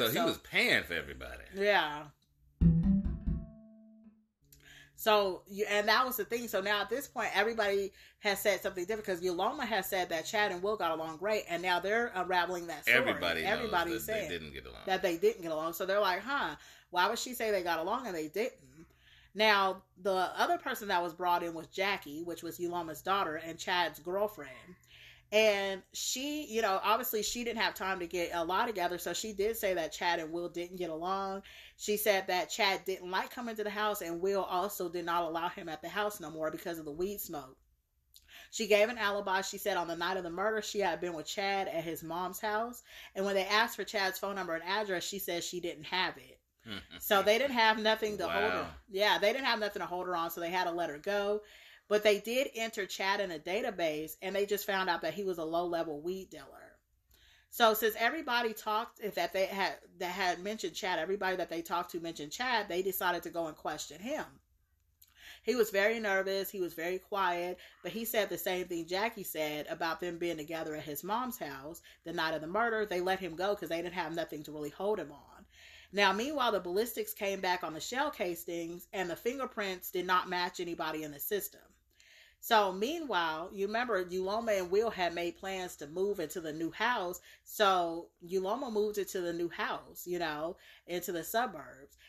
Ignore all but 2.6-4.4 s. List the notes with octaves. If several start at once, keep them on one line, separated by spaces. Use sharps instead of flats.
E3
G3
A3
A3